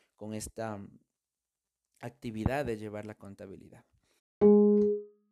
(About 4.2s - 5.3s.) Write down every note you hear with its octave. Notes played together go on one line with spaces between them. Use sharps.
G#3 G#4